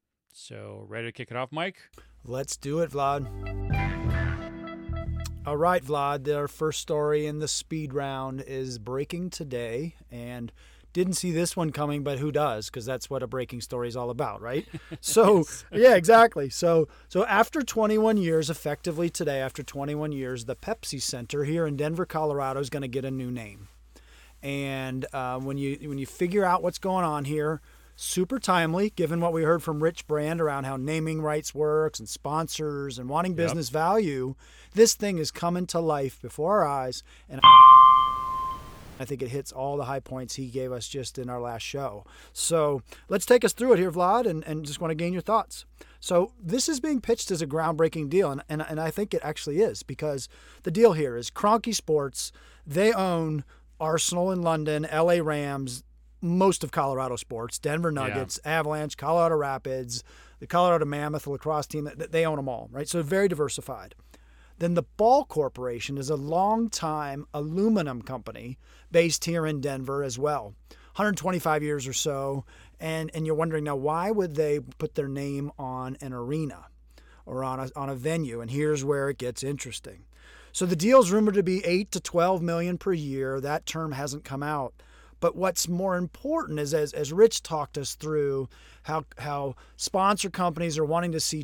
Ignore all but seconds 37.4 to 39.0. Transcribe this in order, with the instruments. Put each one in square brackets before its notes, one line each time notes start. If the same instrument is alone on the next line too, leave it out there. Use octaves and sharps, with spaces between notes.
[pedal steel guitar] C6 D6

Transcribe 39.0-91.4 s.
I think it hits all the high points he gave us just in our last show. So let's take us through it here, Vlad, and, and just want to gain your thoughts. So this is being pitched as a groundbreaking deal, and, and, and I think it actually is because the deal here is Kroenke Sports, they own Arsenal in London, LA Rams, most of Colorado sports, Denver Nuggets, Avalanche, Colorado Rapids, the Colorado Mammoth the lacrosse team, th- they own them all, right? So very diversified. Then the Ball Corporation is a long-time aluminum company based here in Denver as well. 125 years or so. And and you're wondering now why would they put their name on an arena or on a on a venue? And here's where it gets interesting. So the deal's rumored to be 8 to 12 million per year. That term hasn't come out. But what's more important is as, as Rich talked us through how how sponsor companies are wanting to see